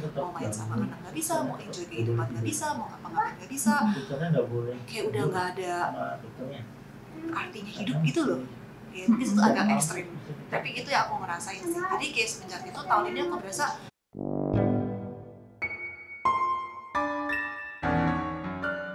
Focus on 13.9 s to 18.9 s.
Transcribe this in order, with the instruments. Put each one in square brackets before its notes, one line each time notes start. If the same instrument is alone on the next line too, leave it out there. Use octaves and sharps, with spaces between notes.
[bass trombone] G1
[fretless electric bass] A2 G3 B3
[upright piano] C#7
C6
[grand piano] D4 G#5 B5 D6 A6
A6 A#6 E7
G#1 E2 B2 D#3 C#4 D5
C#5
F#2
D5 F6 F#6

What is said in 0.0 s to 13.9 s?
Mau main sama anak nggak bisa mau enjoy kehidupan nggak bisa mau ngapa-ngapain nggak bisa. Kayak udah nggak ada artinya hidup gitu loh. Ya, mungkin itu agak ekstrim. Tapi itu yang aku ngerasain sih. Jadi kayak semenjak itu tahun ini aku berasa